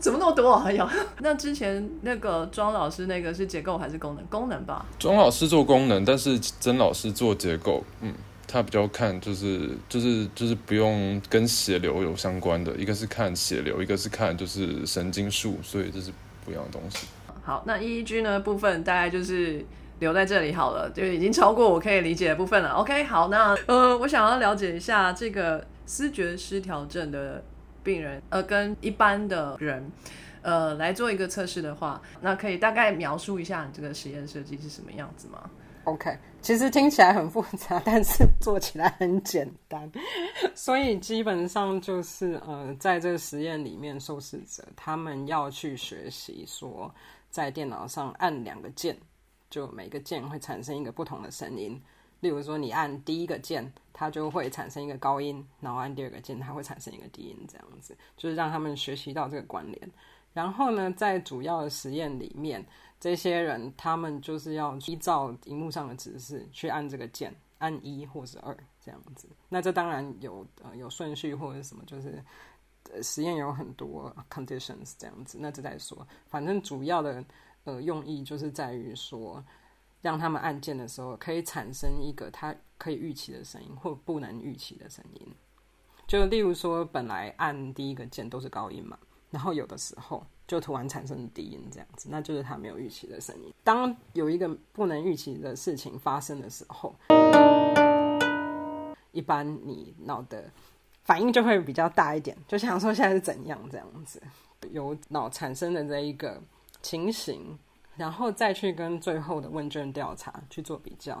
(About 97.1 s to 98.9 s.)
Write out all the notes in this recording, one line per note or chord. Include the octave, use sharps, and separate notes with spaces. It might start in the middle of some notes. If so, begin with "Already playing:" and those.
Already playing: A#2 D#4
D4
D4
B4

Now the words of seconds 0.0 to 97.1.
怎么那么多？啊有，那之前那个庄老师那个是结构还是功能？功能吧。庄老师做功能，但是曾老师做结构。嗯，他比较看就是就是就是不用跟血流有相关的，一个是看血流，一个是看就是神经束，所以这是不一样的东西。好，那 EEG 呢部分大概就是。留在这里好了，就已经超过我可以理解的部分了。OK，好，那呃，我想要了解一下这个思觉失调症的 病人，呃，跟一般的人，呃，来做一个测试的话，那可以大概描述一下你这个实验设计是什么样子吗？OK，其实听起来很复杂，但是做起来很简单。所以基本上就是呃，在这个实验里面，受试者他们要去学习说，在电脑上按两个键。就每个键会产生一个不同的声音，例如说你按第一个键，它就会产生一个高音，然后按第二个键，它会产生一个低音，这样子就是让他们学习到这个关联。然后呢，在主要的实验里面，这些人他们就是要依照荧幕上的指示去按这个键，按一或是二这样子。那这当然有呃有顺序或者什么，就是 呃实验有很多 conditions 这样子。那这再说，反正主要的。呃，用意就是在于说，让他们按键的时候可以产生一个他可以预期的声音，或不能预期的声音。就例如说，本来按第一个键都是高音嘛，然后有的时候就突然产生低音这样子，那就是他没有预期的声音。当有一个不能预期的事情发生的时候，